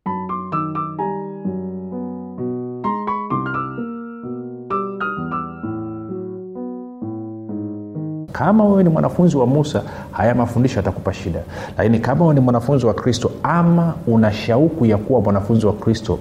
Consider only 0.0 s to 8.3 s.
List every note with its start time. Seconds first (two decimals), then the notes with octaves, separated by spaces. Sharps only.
0.06 F#2 A5 B5
0.29 C6 D6
0.52 D#3 D6 E6
0.75 D6 E6
0.98 G3 G#5 A#5
1.45 F#2
1.92 B3
2.38 B2
2.84 G#3 A#5 C6
3.07 B5 C#6
3.30 C2 C6 D6
3.46 F6
3.54 D6 E6
3.78 A#3
4.23 B2
4.70 G3 D6 E6
5.00 D#6 F6
5.17 E2
5.31 D6 E6
5.63 A2
6.09 F#3
6.55 B3
7.02 A2
7.49 G#2
7.95 D#3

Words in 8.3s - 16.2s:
Kama wewe ni mwanafunzi wa musa haya mafundisho yatakupa shida. Lakini kama wewe ni mwanafunzi wa kristo ama una shauku ya kuwa mwanafunzi wa kristo